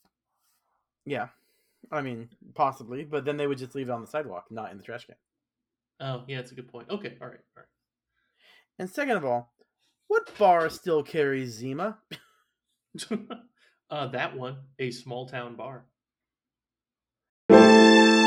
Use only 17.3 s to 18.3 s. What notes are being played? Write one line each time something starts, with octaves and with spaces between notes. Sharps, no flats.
A3 E4 G4 C5 A5